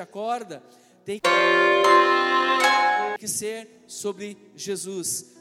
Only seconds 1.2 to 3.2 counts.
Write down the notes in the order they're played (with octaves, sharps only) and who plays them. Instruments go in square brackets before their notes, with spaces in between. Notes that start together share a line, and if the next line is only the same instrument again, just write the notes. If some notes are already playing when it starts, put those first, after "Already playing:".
[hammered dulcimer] C3 D#3 G3 [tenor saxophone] F3 [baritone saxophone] F4 [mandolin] C#5
[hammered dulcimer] G2 C3 D5
[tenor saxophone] C4 [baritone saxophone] F4 [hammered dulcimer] D#5 G5 C#6 [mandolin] C6
[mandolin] F#5 G#5
[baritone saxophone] G#3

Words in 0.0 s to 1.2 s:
acorda tem